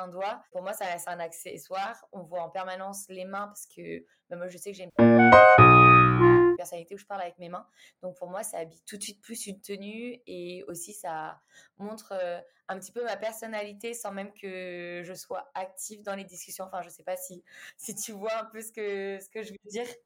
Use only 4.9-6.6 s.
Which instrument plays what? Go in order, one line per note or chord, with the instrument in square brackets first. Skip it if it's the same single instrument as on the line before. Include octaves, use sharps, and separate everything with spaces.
[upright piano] A#2 [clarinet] D5
[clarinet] F#5
[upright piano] C5 D#5 C6
[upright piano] B1 [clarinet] D#6
[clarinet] F4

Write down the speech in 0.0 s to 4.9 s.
un doigt pour moi ça reste un accessoire. On voit en permanence les mains parce que bah, moi je sais que j'ai une